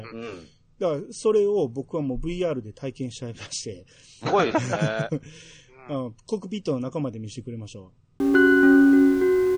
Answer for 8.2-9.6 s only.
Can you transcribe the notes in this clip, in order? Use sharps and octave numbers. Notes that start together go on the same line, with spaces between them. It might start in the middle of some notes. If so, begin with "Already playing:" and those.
Already playing: C#4 G4
F#4 F#6
C#4
F#4
F#4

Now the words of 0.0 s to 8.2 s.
うんうん。だから、それを僕はもう VR で体験しちゃいまして、すごいですね。う んうん、コックピットの中まで見せてくれましたわ。